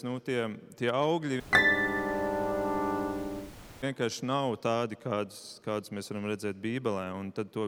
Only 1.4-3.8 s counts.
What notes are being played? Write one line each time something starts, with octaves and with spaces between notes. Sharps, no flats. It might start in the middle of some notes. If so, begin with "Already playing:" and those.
G#2 G3 D4 A6 B6